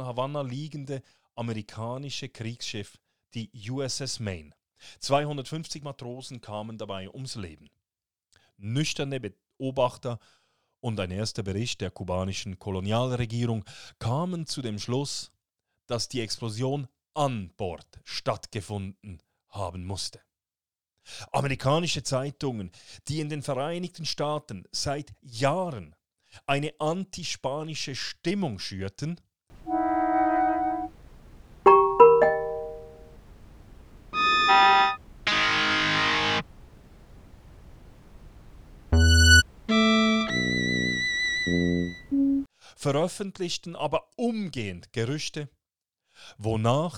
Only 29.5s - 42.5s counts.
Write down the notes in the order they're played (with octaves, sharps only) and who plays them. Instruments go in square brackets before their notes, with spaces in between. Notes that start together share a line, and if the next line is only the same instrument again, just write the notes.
[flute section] D#4 E4 F#5
[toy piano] G4 G5 A#5 C#6
A#4 B5
D#5 G5
[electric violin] D#6 A6
[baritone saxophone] G3
[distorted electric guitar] D#3 G#3
[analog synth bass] E2 [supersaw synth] F#6
[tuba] A3 [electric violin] E5 D6
[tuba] B1 [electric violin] B6
[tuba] F2
C#4